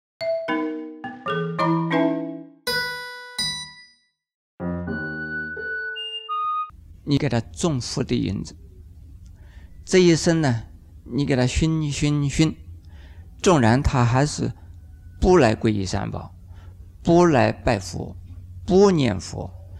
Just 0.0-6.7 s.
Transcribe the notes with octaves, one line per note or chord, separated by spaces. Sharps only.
E5
B3 D#4 A#4
B3
E3 G#4 A4
E3 E4 D#5 A#5 B5
C#4 D#4 E4 B4 E5 G#5
B4
B5
F2
D#2 F#6
A4 F#6
F7
D#6